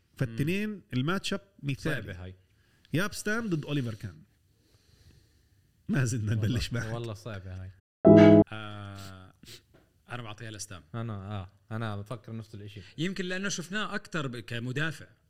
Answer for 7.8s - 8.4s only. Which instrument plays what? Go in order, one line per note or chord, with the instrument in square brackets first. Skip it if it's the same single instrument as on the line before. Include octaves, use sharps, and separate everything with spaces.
[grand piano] G#2 E3 G#3 E5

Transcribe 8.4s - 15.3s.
آه أنا بعطيها لستام أنا آه أنا بفكر نفس الشيء يمكن لأنه شفناه أكثر كمدافع.